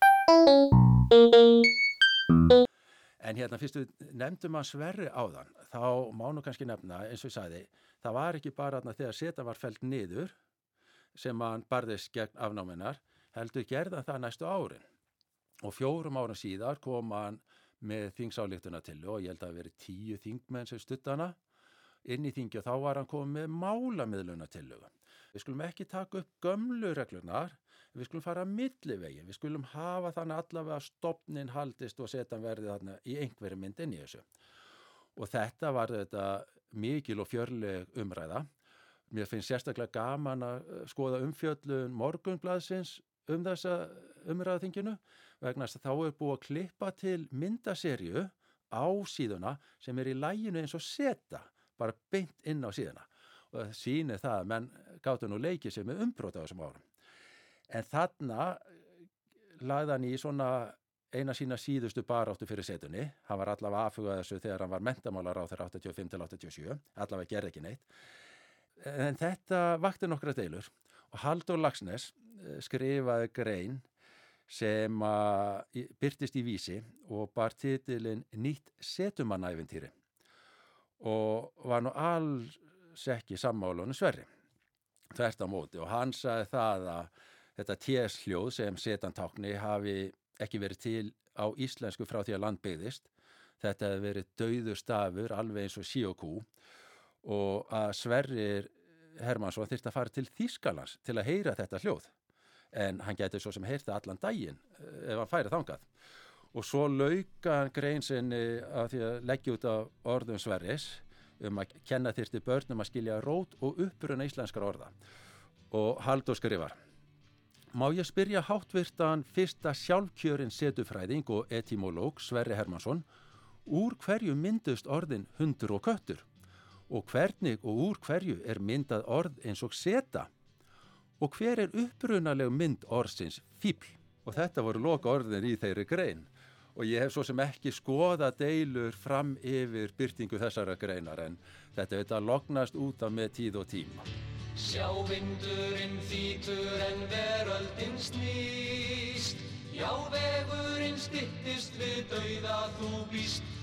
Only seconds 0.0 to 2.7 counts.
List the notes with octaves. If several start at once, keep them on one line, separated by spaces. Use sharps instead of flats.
G5
E4
C#4
B1
A#3
A#3
C#7
G6
E2
B3